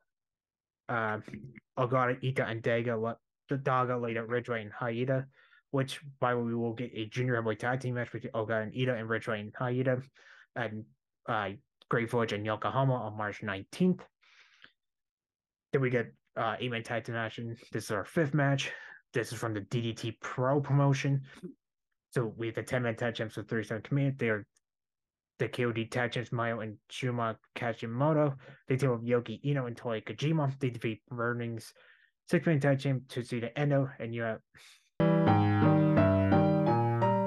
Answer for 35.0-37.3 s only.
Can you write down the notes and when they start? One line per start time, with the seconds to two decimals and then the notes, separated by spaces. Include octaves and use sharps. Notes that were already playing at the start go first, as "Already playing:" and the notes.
Already playing: E3 G3
35.27 G#2 G5
35.62 D#3 G3
35.97 G2 E5
36.31 D#3 G3 G5
36.66 A#2 G#5
37.01 G3 A#5